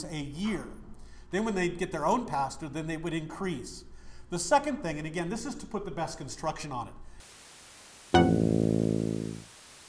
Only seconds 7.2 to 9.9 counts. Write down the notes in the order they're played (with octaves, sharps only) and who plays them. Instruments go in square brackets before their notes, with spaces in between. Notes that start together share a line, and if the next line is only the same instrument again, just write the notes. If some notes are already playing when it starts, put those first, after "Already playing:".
[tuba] A1 [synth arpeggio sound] F2 F#5